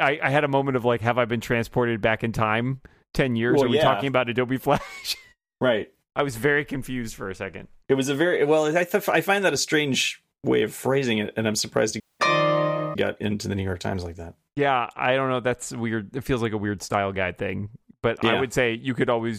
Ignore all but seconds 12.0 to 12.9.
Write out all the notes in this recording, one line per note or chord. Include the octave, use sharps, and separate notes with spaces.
D#3 F3 D5 D#5 C6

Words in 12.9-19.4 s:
got into the New York Times like that. Yeah, I don't know. That's weird. It feels like a weird style guide thing. But I would say you could always